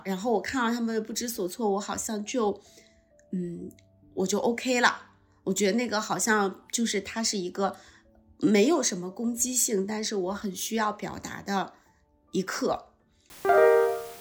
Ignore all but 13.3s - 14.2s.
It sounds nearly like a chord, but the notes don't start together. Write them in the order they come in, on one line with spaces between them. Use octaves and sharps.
G4 F5 D#5 A#4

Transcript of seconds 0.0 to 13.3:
然后我看到他们的不知所措，我好像就，嗯，我就 OK 了。我觉得那个好像就是它是一个没有什么攻击性，但是我很需要表达的一刻。